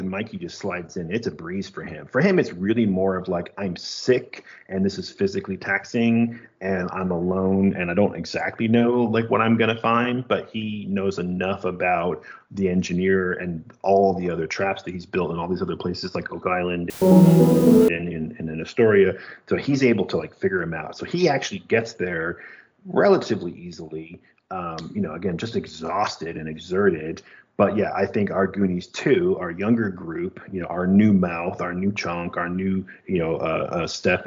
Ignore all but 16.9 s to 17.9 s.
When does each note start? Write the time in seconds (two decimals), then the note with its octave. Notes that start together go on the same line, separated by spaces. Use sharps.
17.02 F#3
17.11 E3
17.40 B3
17.53 B3
17.67 A3